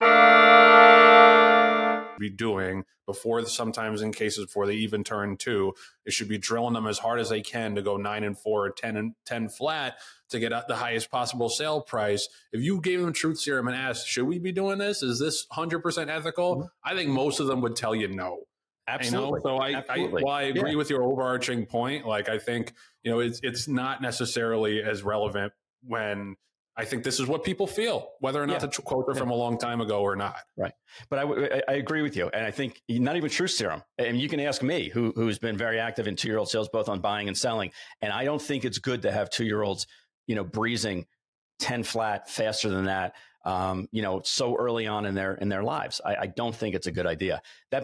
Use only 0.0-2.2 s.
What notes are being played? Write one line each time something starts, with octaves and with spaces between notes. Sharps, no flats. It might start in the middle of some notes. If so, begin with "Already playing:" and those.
A3 A#3 D4 A#4 F5